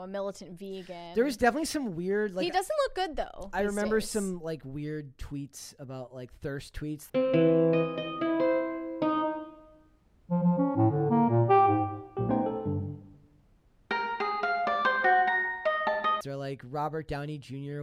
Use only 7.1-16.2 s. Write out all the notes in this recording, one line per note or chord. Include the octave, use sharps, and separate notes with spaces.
C4
E3
D#5
D#5
E4
C5
D#4
F3
F3
C#4
A2
D3
A#3
A#2
G4
G#2
B1 A#2 G4
A3 B3 C#4 D#4 C5 G5
A4
G2 D3
A#4
G#4
F5
D5
C5
F#4
A#5
D#5
A5
D#5